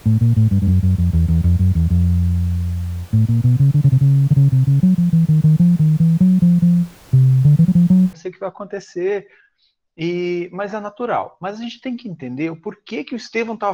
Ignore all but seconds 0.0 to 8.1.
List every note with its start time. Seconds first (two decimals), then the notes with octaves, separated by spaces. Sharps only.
0.06 A2
0.21 A#2
0.36 A2
0.51 G2
0.62 G2
0.67 F#2
0.83 F#2
0.98 F2
1.13 E2
1.28 E2
1.44 F2
1.59 F#2
1.75 E2
1.90 F2
3.13 A2
3.28 A#2
3.44 B2
3.59 C#3
3.74 D3
3.84 C#3
3.92 C3
4.01 C#3
4.30 D3
4.36 C#3
4.52 C3
4.67 C#3
4.83 F#3
4.98 F3
5.13 E3
5.28 D#3
5.44 D#3
5.59 F3
5.79 D#3
6.00 E3
6.20 F#3
6.42 F3
6.62 F3
7.13 C3
7.45 D3
7.59 E3
7.68 F#3
7.75 F3
7.90 F#3